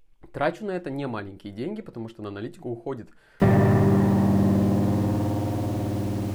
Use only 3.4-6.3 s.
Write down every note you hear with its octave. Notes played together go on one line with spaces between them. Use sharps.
G2 A#2 D3 G3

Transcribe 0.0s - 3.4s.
Трачу на это не маленькие деньги, потому что на аналитику уходит